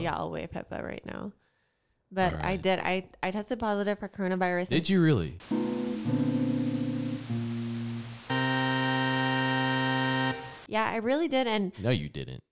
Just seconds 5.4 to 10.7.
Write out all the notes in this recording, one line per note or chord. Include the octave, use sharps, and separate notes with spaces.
A3 B3 D#4 F4
A#2 D3 B3 C4
A#2
C3 A#4 G5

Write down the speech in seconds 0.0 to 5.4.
Yeah, I'll waive HIPAA right now. But All I did. I, I tested positive for coronavirus. Did you really?